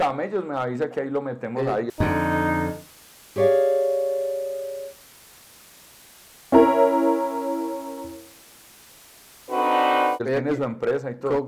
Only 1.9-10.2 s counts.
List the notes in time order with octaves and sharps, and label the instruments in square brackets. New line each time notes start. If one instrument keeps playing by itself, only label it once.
[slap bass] F2 D3 [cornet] D#4
[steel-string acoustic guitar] G4 G#4 C#5 D5 F5
[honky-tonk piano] C#4 E4 A#4 C#5
[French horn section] D3 C4 D4 D#4 F#4 B4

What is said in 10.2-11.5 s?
Él tiene su empresa y ¿Cómo, todo.